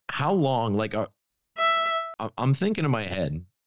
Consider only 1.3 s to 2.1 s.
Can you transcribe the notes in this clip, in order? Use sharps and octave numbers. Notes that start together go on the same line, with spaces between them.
E5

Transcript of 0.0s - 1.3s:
How long? Like, I-